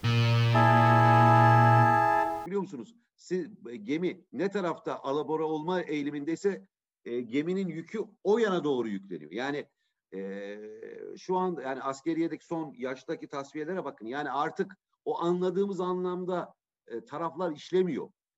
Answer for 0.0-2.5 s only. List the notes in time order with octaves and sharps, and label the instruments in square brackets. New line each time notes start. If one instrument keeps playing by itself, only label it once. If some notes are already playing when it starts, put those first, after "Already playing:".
[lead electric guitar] A#2
[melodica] E4 G#4 A5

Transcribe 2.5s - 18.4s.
biliyor musunuz? Siz, e, gemi ne tarafta alabora olma eğilimindeyse e, geminin yükü o yana doğru yükleniyor. Yani e, şu an yani askeriyedeki son yaştaki tasfiyelere bakın. Yani artık o anladığımız anlamda e, taraflar işlemiyor.